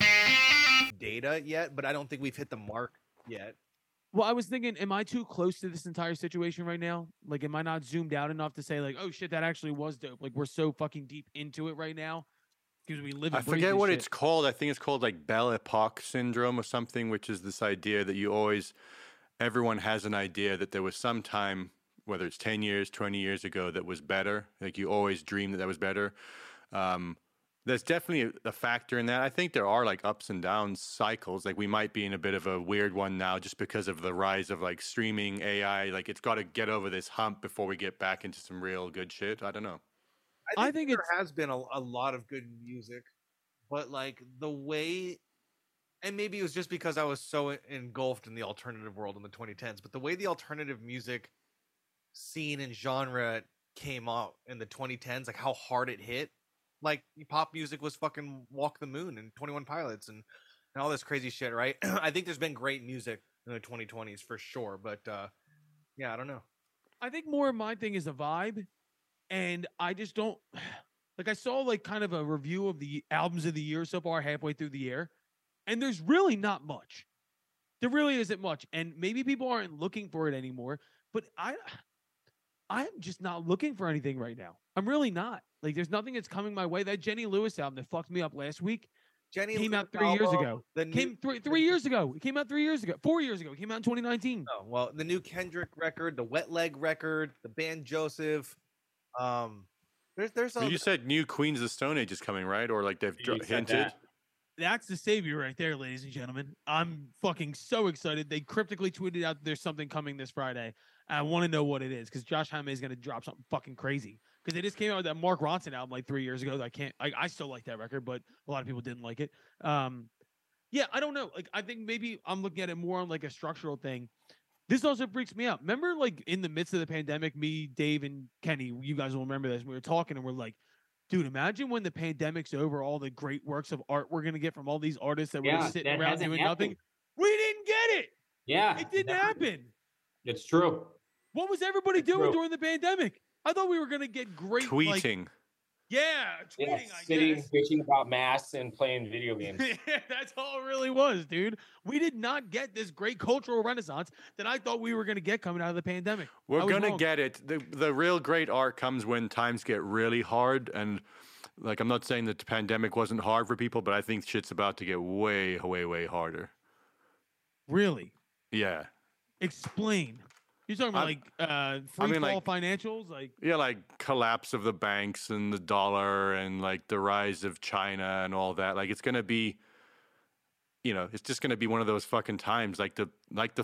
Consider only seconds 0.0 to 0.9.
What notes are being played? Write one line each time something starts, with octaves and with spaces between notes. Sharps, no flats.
G#3
C4
D4
C4